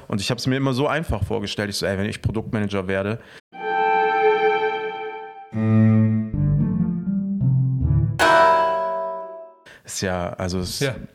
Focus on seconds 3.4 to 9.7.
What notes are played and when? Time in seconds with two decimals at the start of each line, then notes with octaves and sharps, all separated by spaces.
3.58 A4 G5
5.52 A2
6.33 G#1 G2 D3
6.58 E3 F#3 A3 A#3
6.80 F3
7.06 G3
7.41 C3 F3 C4
7.81 D#2 A2 D3 E3
8.19 F#3 G3 A#3 E4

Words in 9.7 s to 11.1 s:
ist ja, also es, Ja.